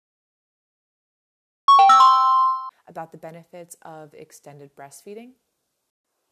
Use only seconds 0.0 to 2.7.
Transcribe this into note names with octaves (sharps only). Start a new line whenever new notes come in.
C#6
G5
E6
C6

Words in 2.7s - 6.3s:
about the benefits of extended breastfeeding.